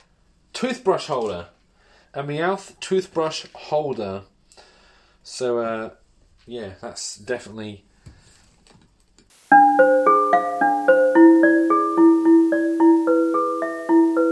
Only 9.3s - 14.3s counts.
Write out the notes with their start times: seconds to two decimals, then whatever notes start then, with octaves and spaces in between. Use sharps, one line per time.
9.52 D4
9.79 C5
10.06 G#4
10.33 F5
10.61 D4
10.88 C5
11.15 E4
11.43 D5
11.70 G#4
11.98 E4
12.25 E4
12.52 D5
12.80 E4
13.07 B4
13.34 G#4
13.62 E5
13.89 E4
14.17 B4